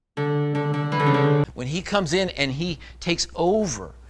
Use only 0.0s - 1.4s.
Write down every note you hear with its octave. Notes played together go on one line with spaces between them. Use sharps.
D3
D3
D3
E3
D3
C#3
D3